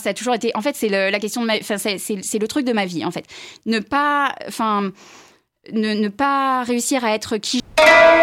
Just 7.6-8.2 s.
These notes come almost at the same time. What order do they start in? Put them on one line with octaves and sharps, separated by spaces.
D#4 A#3 E4 B4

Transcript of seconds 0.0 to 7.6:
ça a toujours été. En fait c'est la question de ma. Enfin c'est le truc de ma vie en fait. Ne pas. Enfin ne, pas réussir à être qui